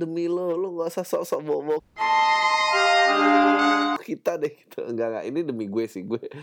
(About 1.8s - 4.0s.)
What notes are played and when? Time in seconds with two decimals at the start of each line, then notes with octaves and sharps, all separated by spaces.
1.99 D#5 A5 C6
2.72 G4 F5
3.08 G#3 D4 F5
3.58 F#5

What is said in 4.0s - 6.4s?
kita deh gitu. Enggak enggak. Ini demi gue sih. Gue